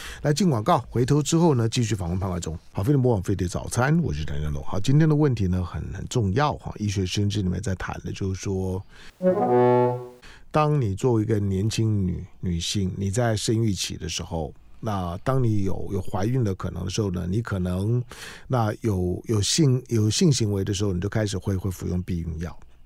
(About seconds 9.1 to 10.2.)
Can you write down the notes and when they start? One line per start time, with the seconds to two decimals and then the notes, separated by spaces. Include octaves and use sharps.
9.23 F#3
9.29 A#2
9.34 G#3
9.40 B3
9.45 B2